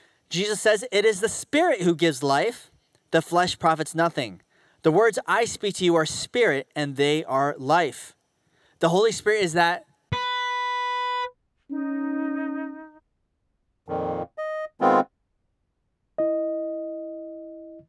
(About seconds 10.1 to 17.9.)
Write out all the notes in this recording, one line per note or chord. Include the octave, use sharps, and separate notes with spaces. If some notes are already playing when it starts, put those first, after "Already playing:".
B4
C#4 D#4
F2 A#2 D#3
D#5
D#3 G#3 B3 C4 F4
E4 D#5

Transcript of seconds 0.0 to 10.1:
Jesus says, "It is the spirit who gives life; the flesh profits nothing. The words I speak to you are spirit and they are life." The Holy Spirit is that